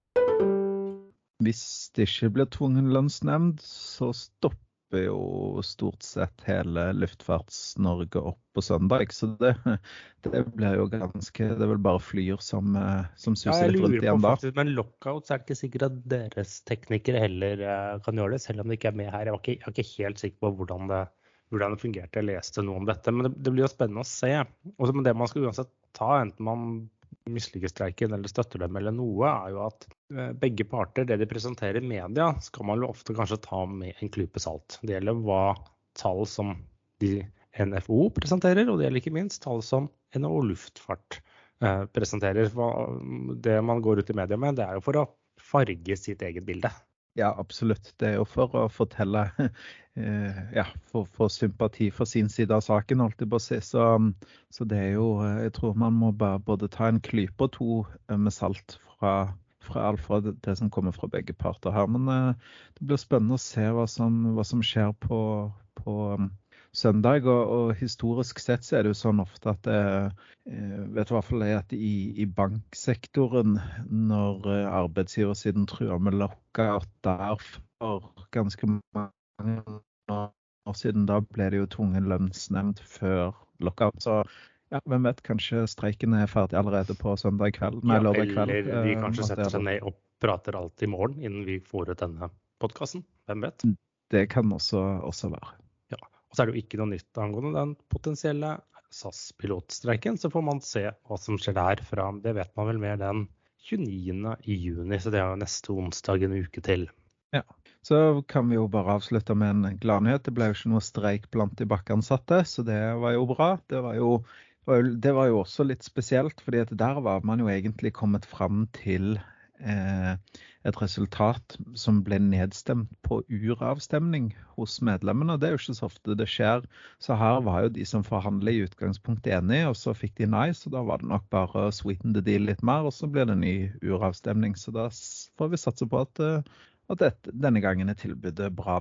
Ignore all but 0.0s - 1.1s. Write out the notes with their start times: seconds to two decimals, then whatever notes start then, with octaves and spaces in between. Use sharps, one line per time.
0.16 B4
0.28 A4
0.40 G3